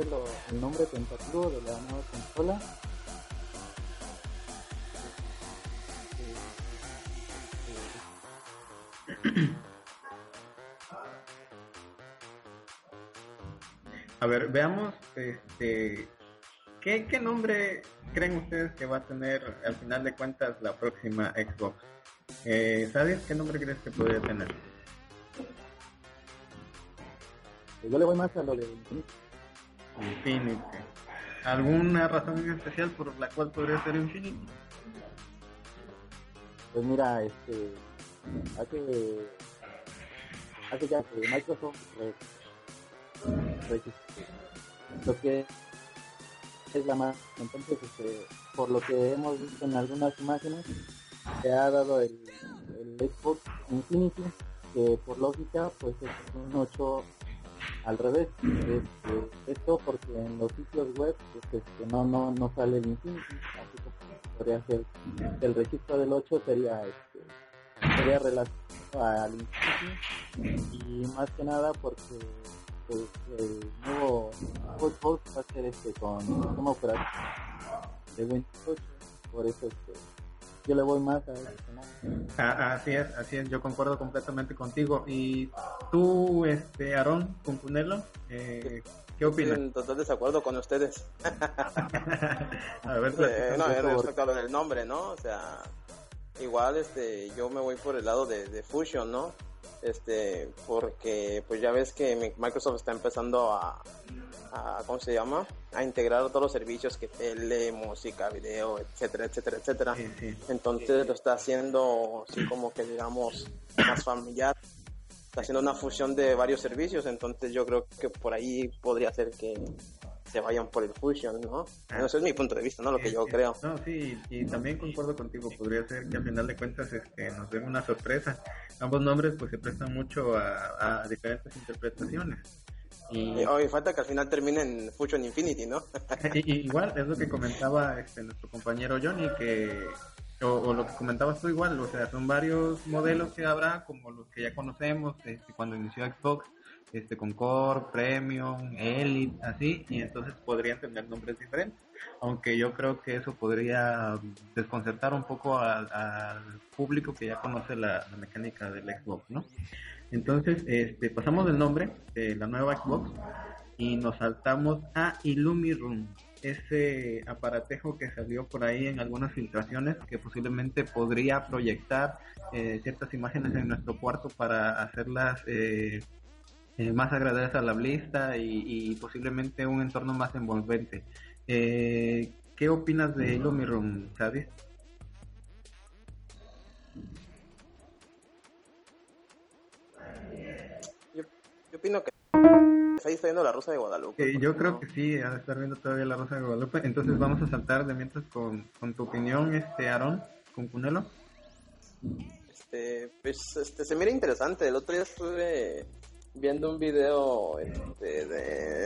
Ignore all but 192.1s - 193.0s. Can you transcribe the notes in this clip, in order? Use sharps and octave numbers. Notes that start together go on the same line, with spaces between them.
D#4
E4
D#4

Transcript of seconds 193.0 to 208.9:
está viendo la Rosa de Guadalupe. yo creo que sí, ha de estar viendo todavía la Rosa de Guadalupe. Entonces vamos a saltar de mientras con, con tu opinión, este Aarón, con Cunelo. Este, pues este, se mira interesante. El otro día estuve viendo un video este,